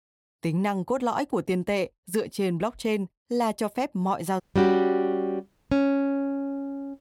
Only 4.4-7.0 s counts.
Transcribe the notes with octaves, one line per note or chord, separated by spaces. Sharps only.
G3 C#4 F#4 G4
C#4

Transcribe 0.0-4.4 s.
Tính năng cốt lõi của tiền tệ dựa trên blockchain là cho phép mọi giao